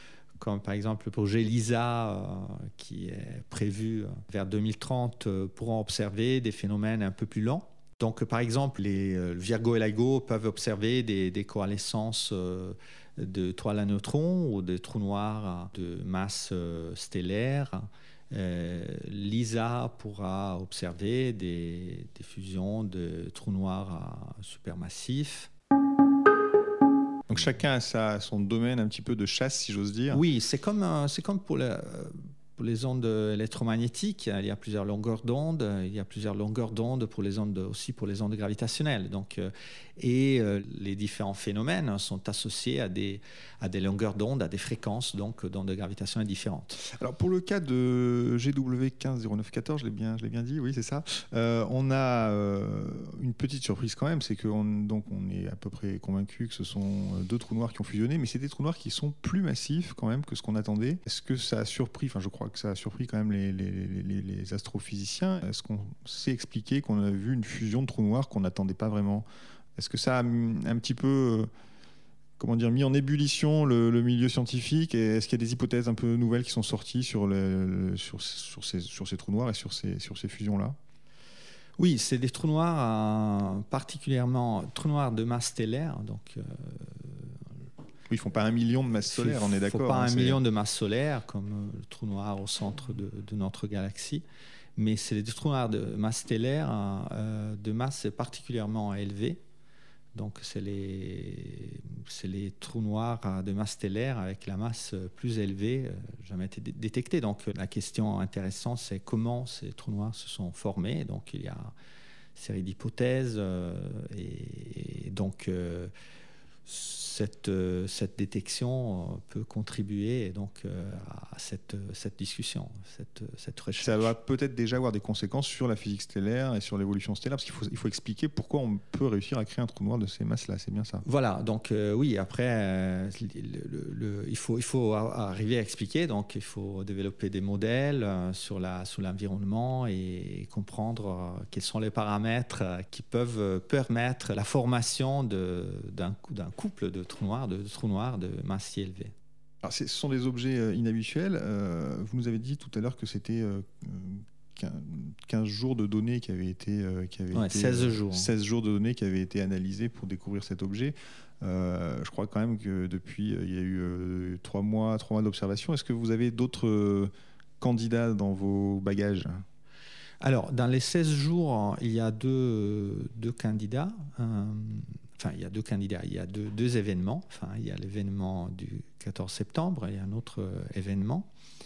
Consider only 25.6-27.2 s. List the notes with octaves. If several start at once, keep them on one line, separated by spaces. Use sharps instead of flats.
C#4
C#4
G#4 D#6 G6
G#4
C#4